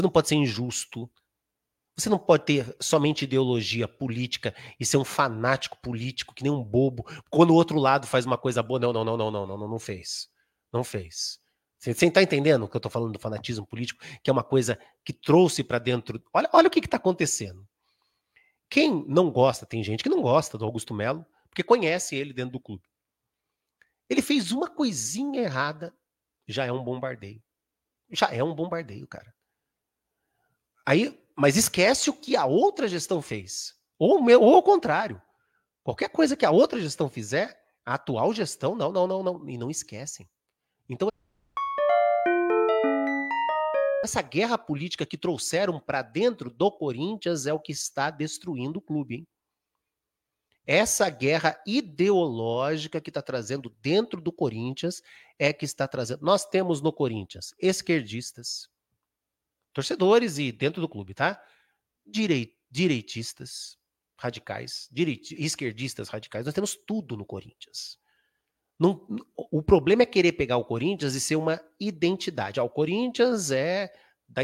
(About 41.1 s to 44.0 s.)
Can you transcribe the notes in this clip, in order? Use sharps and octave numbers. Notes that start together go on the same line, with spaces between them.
C#6
D5
F5
F4
A4
E5
C#4
B6
A#5
D#5
C#5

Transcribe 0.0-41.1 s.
não pode ser injusto. Você não pode ter somente ideologia política e ser um fanático político, que nem um bobo. Quando o outro lado faz uma coisa boa, não, não, não, não, não, não, não, não fez. Não fez. Você está entendendo o que eu estou falando do fanatismo político? Que é uma coisa que trouxe para dentro. Olha, olha o que está acontecendo. Quem não gosta, tem gente que não gosta do Augusto Melo, porque conhece ele dentro do clube. Ele fez uma coisinha errada, já é um bombardeio. Já é um bombardeio, cara. Aí, mas esquece o que a outra gestão fez. Ou, ou ao contrário. Qualquer coisa que a outra gestão fizer, a atual gestão, não, não, não, não. E não esquecem. Então,